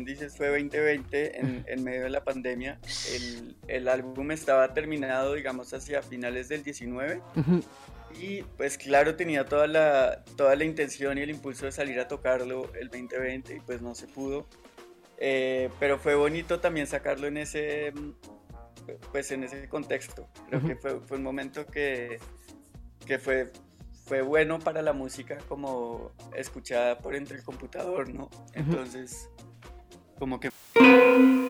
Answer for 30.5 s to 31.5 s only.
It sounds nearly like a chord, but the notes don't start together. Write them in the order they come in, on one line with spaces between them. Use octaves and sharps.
A#4 C4 B4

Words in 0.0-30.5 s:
dices fue 2020 en, en medio de la pandemia. El, el álbum estaba terminado digamos hacia finales del 19 Ujú, y pues claro tenía toda la, toda la intención y el impulso de salir a tocarlo el 2020 y pues no se pudo. Eh, pero fue bonito también sacarlo en ese, pues en ese contexto. Creo que fue, fue un momento que, que fue, fue bueno para la música como escuchada por entre el computador, ¿no? Entonces, como que